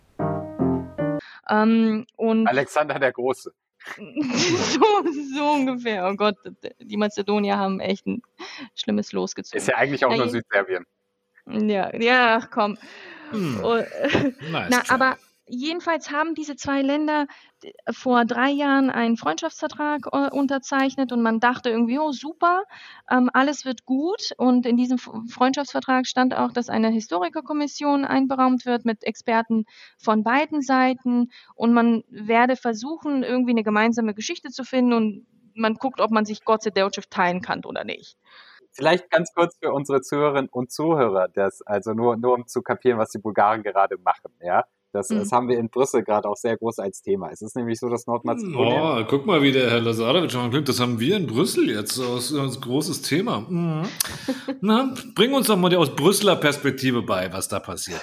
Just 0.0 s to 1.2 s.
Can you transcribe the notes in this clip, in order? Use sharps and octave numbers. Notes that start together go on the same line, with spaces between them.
G2 D#3 D#4
F2 C3 F3
D#3 D4